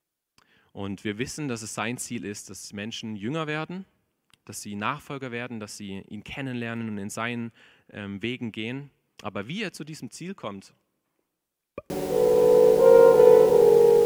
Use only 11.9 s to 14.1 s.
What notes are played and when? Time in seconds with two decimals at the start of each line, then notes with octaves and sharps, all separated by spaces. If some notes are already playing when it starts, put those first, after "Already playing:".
Already playing: D#2 D3 F#3
12.10 A4 B4
12.78 A#4 C5
13.13 A4 B4
13.48 G#4 A#4